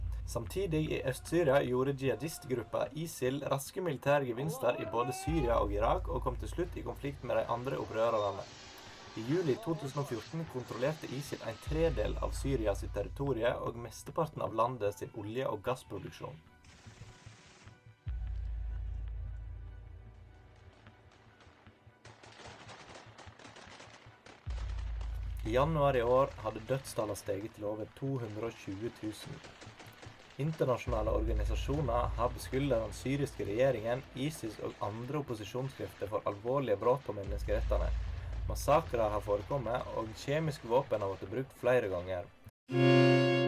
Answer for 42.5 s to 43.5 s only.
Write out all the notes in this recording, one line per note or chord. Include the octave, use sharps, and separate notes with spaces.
C3 F4 C#5